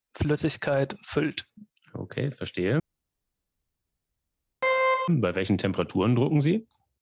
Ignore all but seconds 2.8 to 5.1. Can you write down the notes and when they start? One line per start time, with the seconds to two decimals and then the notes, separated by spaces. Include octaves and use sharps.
4.63 C5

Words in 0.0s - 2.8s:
Flüssigkeit füllt. Okay, verstehe.